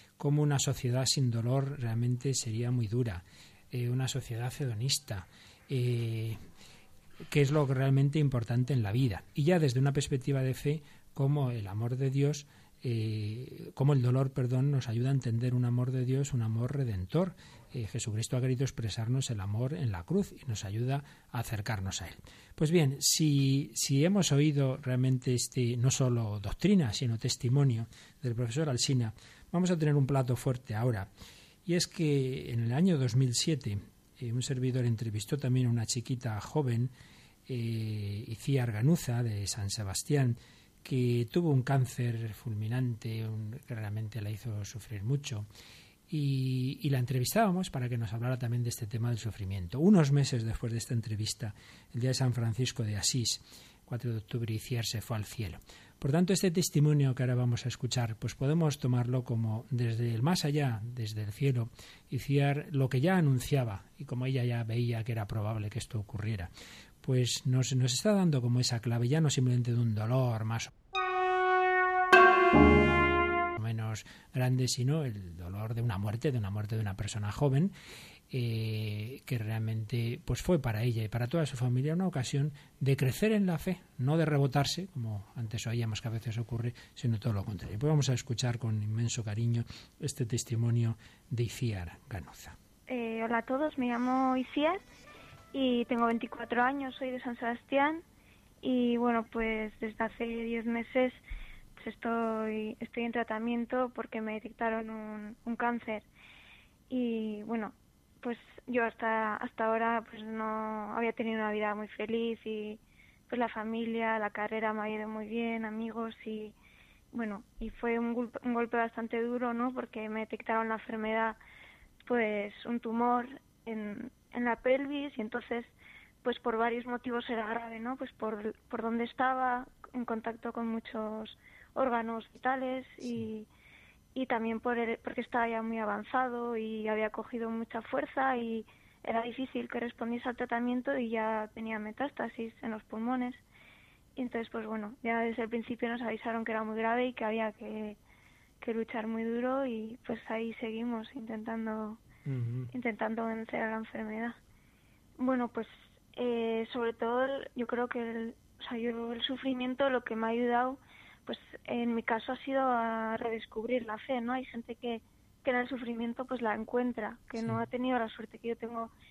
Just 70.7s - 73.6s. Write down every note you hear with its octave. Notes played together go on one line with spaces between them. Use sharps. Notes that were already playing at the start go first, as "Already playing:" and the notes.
F#4 D#6
F4 F#4 F5 C#6 G6 E7
D#2 D3 G#3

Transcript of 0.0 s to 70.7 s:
como una sociedad sin dolor realmente sería muy dura, eh, una sociedad hedonista. Eh, que es lo realmente importante en la vida. Y ya desde una perspectiva de fe, como el amor de Dios, eh, como el dolor, perdón, nos ayuda a entender un amor de Dios, un amor redentor. Eh, Jesucristo ha querido expresarnos el amor en la cruz y nos ayuda a acercarnos a Él. Pues bien, si, si hemos oído realmente este, no solo doctrina, sino testimonio del profesor Alsina, vamos a tener un plato fuerte ahora. Y es que en el año 2007 eh, un servidor entrevistó también a una chiquita joven, eh, Arganuza, de San Sebastián, que tuvo un cáncer fulminante que realmente la hizo sufrir mucho. Y, la entrevistábamos para que nos hablara también de este tema del sufrimiento. Unos meses después de esta entrevista, el día de San Francisco de Asís, 4 de octubre, Iciar se fue al cielo. Por tanto, este testimonio que ahora vamos a escuchar, pues podemos tomarlo como desde el más allá, desde el cielo, Iciar lo que ya anunciaba y como ella ya veía que era probable que esto ocurriera pues nos, nos, está dando como esa clave, ya no simplemente de un dolor más